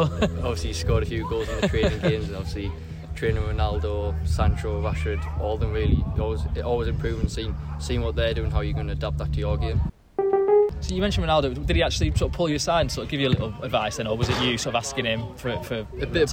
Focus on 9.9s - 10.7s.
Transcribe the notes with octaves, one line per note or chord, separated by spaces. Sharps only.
G4
G4
G#4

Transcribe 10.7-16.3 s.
So you mentioned Ronaldo. Did he actually sort of pull you aside and sort of give you a little advice then, or was it you sort of asking him for, for a bit of